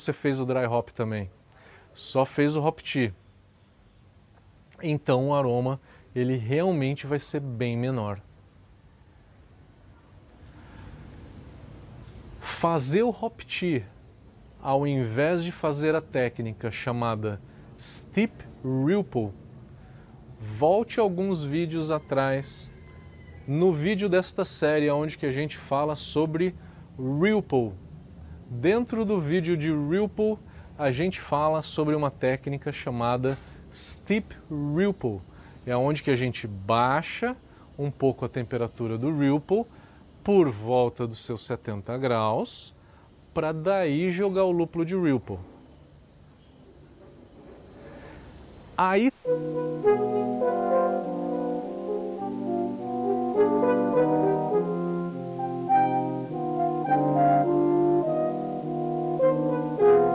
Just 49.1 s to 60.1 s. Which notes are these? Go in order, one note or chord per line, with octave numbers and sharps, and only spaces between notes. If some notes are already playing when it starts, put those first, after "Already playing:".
D#3 B3 F4 B4
B4
B2 G#3 B3 G#4
G#4
G3 B3 F4 B4
C5
F3 B3 D4
B4
G3 C4 F4
G#4
B2 G3 D4 G4
F4
B2 B3 F4
G4
B2 G3 D4 F4 G#4
B4
D#3 G3 B3 D#4 B4
G4
F3 C4 F4 G#4
C3 F3 C4 F4
G5
C3 F3 C4 D#4 G5
D#3 B3 F4
F5
D3 G3 C4 D#4 G5
F5
D3 G3 D4 F4
D#3 G3 B3 F4 D#5
D#3 B3 F4
D#3 B3 D4 C5
B4
C3 F3 B3 F4 G#4